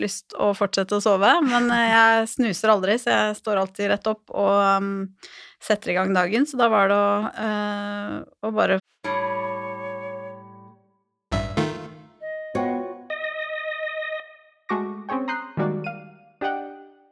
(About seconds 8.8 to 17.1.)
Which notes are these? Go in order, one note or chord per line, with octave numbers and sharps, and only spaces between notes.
A2 G3 C#5
A1 G2 E5
D#3 A3 F4
D#5
B3 F4 F#4 C5 C#5 G5
D#5
G#3 A3 F#4 C#6 D6 A#6
C4 C#4 G#4 C#5 G5
A#5 C6 D#6 F#6 G6 C7
D#3 G3 G#3 A#3 F#4 D5
F5 D#7
D4 G4 D#5 F#5 G5